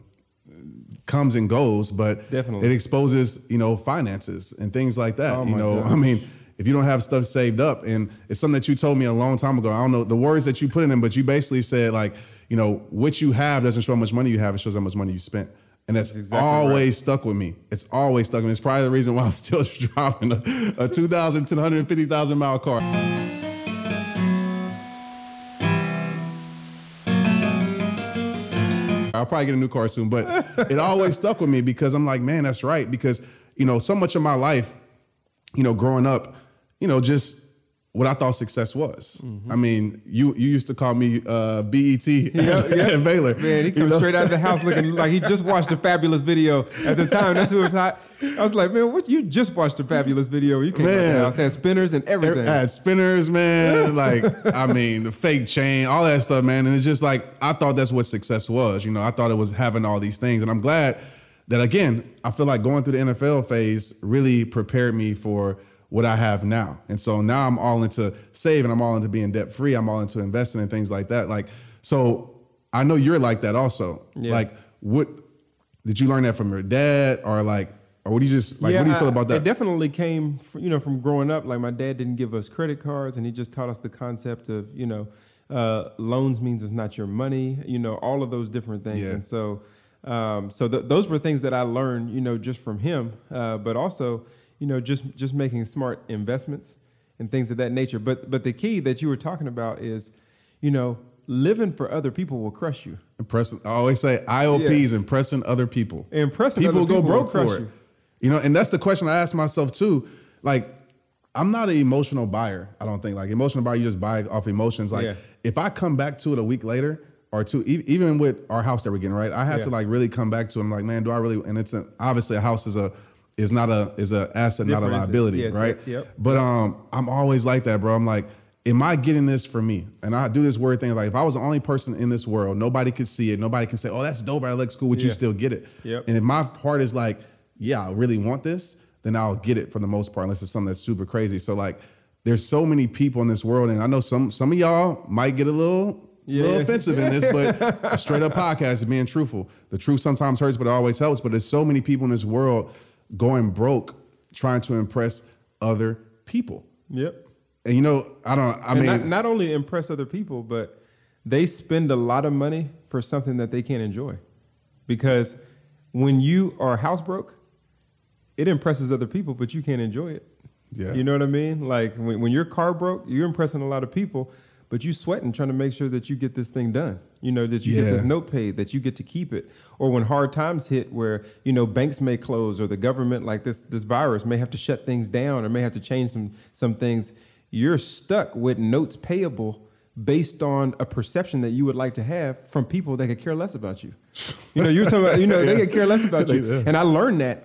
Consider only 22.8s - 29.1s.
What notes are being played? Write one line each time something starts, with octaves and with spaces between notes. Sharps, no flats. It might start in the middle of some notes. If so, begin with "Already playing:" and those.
Already playing: A#2 F3
G#3
D4
D#4
A3
A3
G#3
A2 F#3 B3
C3 E3 G3
B2 F#3 A#3
A3
G#3
G3
G#3
A#3
A#3
G#3
A2 F3 A#3
B3
G#3